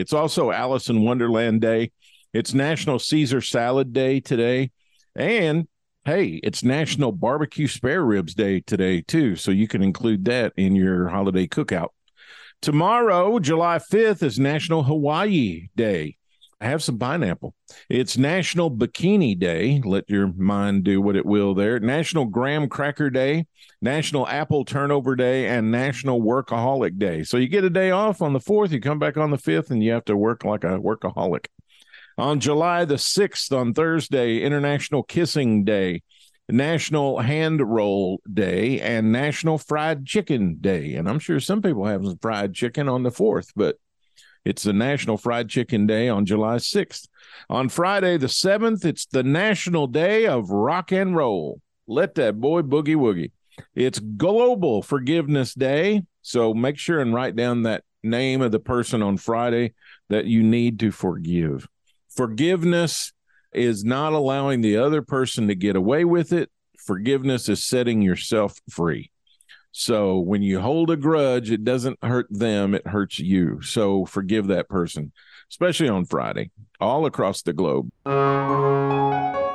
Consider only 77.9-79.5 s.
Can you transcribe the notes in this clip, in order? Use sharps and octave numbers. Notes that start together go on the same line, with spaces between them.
C#3 D#6
C#6
A#5
C#3 C6
G#5
F#5
C#5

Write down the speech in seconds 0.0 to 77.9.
It's also Alice in Wonderland Day. It's National Caesar Salad Day today. And Hey, it's National Barbecue Spare Ribs Day today, too. So you can include that in your holiday cookout. Tomorrow, July 5th, is National Hawaii Day. Have some pineapple. It's National Bikini Day. Let your mind do what it will there. National Graham Cracker Day, National Apple Turnover Day, and National Workaholic Day. So you get a day off on the 4th, you come back on the 5th, and you have to work like a workaholic. On July the 6th, on Thursday, International Kissing Day, National Hand Roll Day, and National Fried Chicken Day. And I'm sure some people have some fried chicken on the 4th, but it's the National Fried Chicken Day on July 6th. On Friday the 7th, it's the National Day of Rock and Roll. Let that boy boogie woogie. It's Global Forgiveness Day. So make sure and write down that name of the person on Friday that you need to forgive. Forgiveness is not allowing the other person to get away with it. Forgiveness is setting yourself free. So when you hold a grudge, it doesn't hurt them, it hurts you. So forgive that person, especially on Friday, all across the globe.